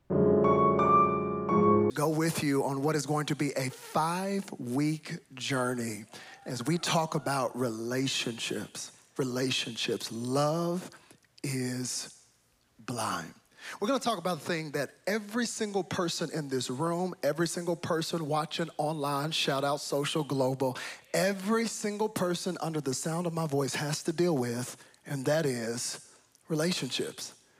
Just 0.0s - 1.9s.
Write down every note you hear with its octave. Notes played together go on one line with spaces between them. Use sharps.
F#2 D3 F3 G#3
C#6
D6
G#2 F3 G#3 C#6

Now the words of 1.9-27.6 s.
go with you on what is going to be a five week journey as we talk about relationships. Relationships. Love is blind. We're going to talk about the thing that every single person in this room, every single person watching online, shout out social global, every single person under the sound of my voice has to deal with, and that is relationships.